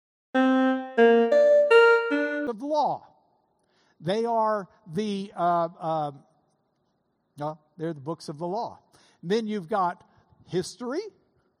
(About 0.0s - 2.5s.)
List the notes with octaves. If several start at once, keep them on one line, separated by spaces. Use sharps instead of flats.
C4
A#3
D5
A#4
D4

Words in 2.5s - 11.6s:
of law. They are the, uh, uh, no, they're the books of the law. Then you've got history.